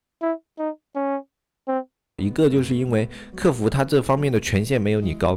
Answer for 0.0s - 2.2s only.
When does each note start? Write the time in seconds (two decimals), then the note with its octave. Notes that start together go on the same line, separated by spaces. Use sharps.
0.22 E4
0.59 D#4
0.95 C#4
1.67 C4